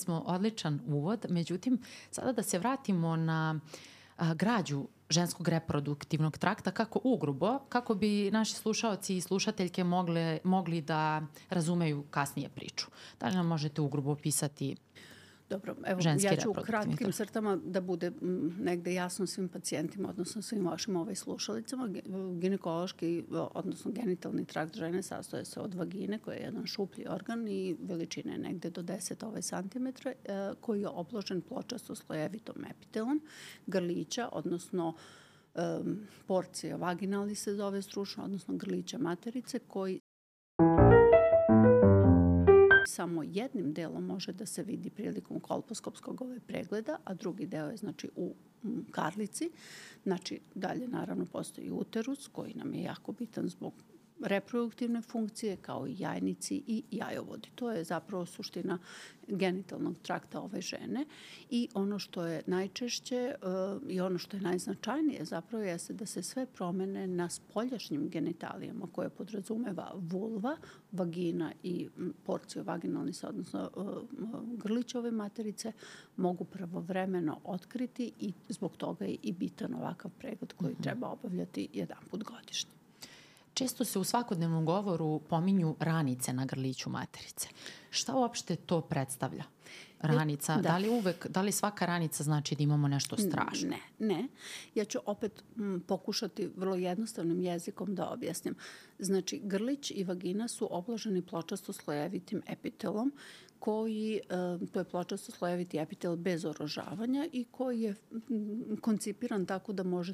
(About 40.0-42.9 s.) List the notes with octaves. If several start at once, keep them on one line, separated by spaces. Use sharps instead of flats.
E3
A#1
A#4
E5
E5
A2
B4
G2
F2
G4
G6